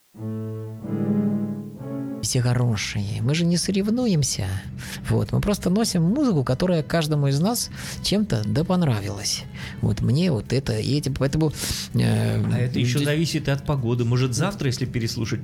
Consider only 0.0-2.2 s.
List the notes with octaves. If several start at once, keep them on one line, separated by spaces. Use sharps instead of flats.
A2 A3
A2 D3 E3 G3 G#3
C3 A3 C#4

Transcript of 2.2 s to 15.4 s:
все хорошие. Мы же не соревнуемся. Вот, мы просто носим музыку, которая каждому из нас чем-то да понравилась. Вот мне вот это и эти, поэтому... э, А это еще зависит и от погоды. Может, завтра, если переслушать